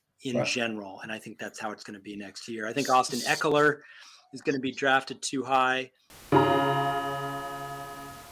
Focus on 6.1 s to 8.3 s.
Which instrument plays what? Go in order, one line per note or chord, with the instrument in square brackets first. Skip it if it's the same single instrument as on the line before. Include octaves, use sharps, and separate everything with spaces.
[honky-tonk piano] C#3 C#4 F4 G#4 A#5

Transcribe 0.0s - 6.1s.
in right. general, and I think that's how it's going to be next year. I think Austin Ekeler is going to be drafted too high.